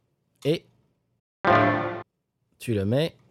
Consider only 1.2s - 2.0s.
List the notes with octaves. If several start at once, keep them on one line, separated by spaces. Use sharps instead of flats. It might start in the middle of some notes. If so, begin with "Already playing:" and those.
A2 F3 G3 A3 D4